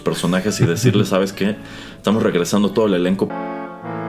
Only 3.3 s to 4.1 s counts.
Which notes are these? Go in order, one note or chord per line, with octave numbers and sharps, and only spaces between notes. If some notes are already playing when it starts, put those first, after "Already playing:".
Already playing: F3 A3 C#4
A2 E3 A#3